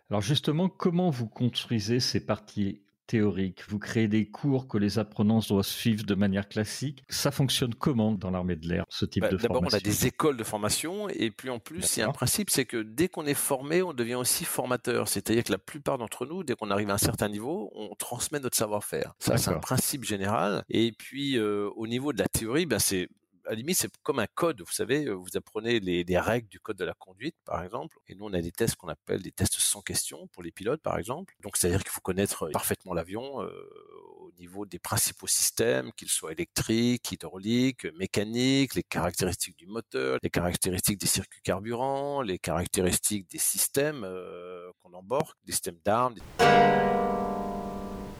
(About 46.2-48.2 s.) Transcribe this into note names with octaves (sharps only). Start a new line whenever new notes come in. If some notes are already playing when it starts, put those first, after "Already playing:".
D3 G3 G#3 A#3 B3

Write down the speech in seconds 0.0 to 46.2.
Alors justement, comment vous construisez ces parties théoriques? Vous créez des cours que les apprenants doivent suivre de manière classique. Ça fonctionne comment dans l'armée de l'air, ce type bah, de formation D'abord, on a des écoles de formation et puis en plus, il y a un principe, c'est que dès qu'on est formé, on devient aussi formateur. C'est-à-dire que la plupart d'entre nous, dès qu'on arrive à un certain niveau, on transmet notre savoir-faire. Ça, c'est un principe général. Et puis, euh, au niveau de la théorie, ben c'est à la limite, c'est comme un code. Vous savez, vous apprenez les, les, règles du code de la conduite, par exemple. Et nous, on a des tests qu'on appelle des tests sans question pour les pilotes, par exemple. Donc, c'est-à-dire qu'il faut connaître parfaitement l'avion euh, au niveau des principaux systèmes, qu'ils soient électriques, hydrauliques, mécaniques, les caractéristiques du moteur, les caractéristiques des circuits carburants, les caractéristiques des systèmes euh, qu'on embarque, des systèmes d'armes, des